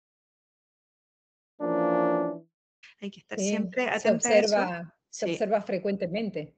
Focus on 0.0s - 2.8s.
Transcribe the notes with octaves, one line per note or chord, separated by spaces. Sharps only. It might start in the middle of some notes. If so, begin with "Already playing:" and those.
E3 F3 A#3 C#4 D4